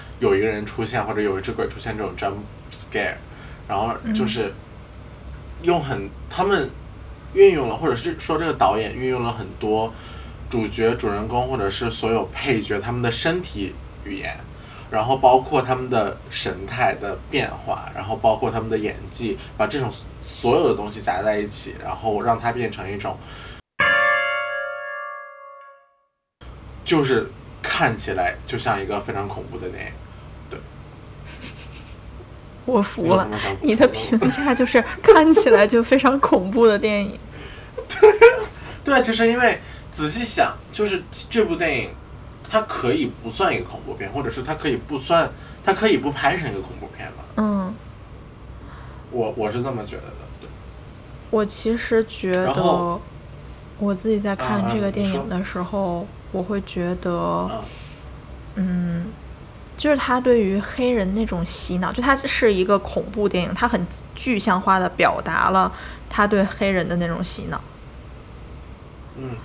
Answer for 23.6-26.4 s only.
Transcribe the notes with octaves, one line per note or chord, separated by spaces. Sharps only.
C#5 D5 F5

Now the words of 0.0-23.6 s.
有一个人出现，或者有一只鬼出现这种 jump scare，然后就是用很他们运用了，或者是说这个导演运用了很多主角、主人公或者是所有配角他们的身体语言。然后包括他们的神态的变化，然后包括他们的演技，把这种所有的东西夹在一起，然后让它变成一种，